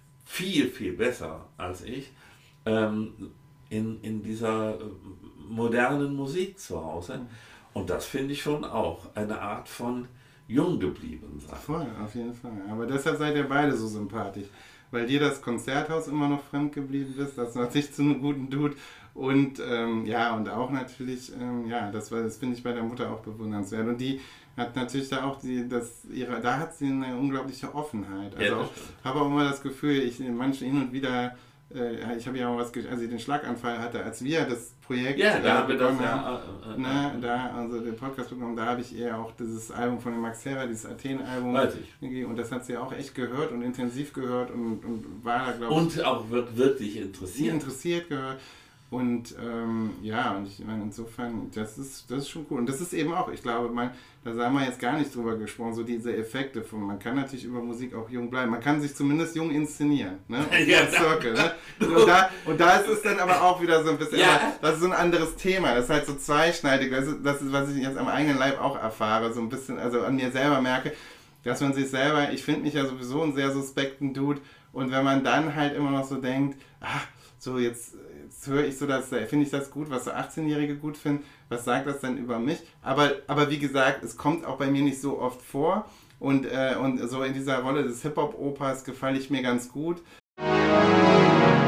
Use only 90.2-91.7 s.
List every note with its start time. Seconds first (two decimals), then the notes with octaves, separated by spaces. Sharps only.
90.37 D#2 D#3 G#3 D#4 F#4
90.66 G#2 F#3 E4 G#4
90.95 E2 D#3 F#3 E4 G#4
91.23 D#2 C#3 E3 G#3 A#3 C#4